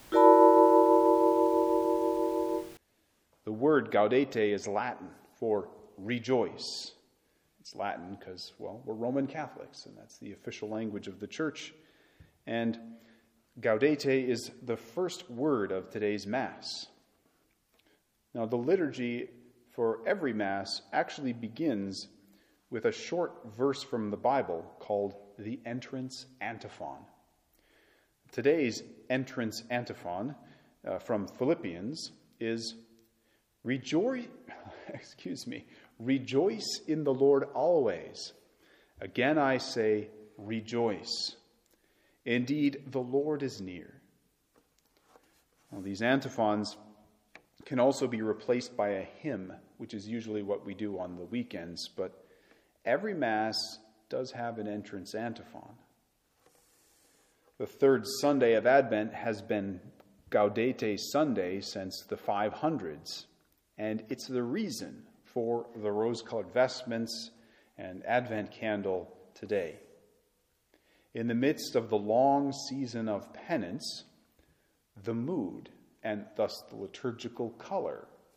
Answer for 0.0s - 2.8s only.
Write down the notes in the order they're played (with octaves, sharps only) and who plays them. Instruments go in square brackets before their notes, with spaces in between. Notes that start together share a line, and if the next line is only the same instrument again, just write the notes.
[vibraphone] E4 F#4 A#4 D5 A5 B5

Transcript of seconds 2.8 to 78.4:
The word gaudete is Latin for rejoice. It's Latin because, well, we're Roman Catholics, and that's the official language of the church. And gaudete is the first word of today's Mass. Now, the liturgy for every Mass actually begins with a short verse from the Bible called the entrance antiphon. Today's entrance antiphon uh, from Philippians is rejoice, excuse me, rejoice in the Lord always. Again I say, rejoice. Indeed, the Lord is near. These antiphons can also be replaced by a hymn, which is usually what we do on the weekends, but every Mass does have an entrance antiphon. The third Sunday of Advent has been Gaudete Sunday since the 500s, and it's the reason for the rose colored vestments and Advent candle today. In the midst of the long season of penance, the mood and thus the liturgical color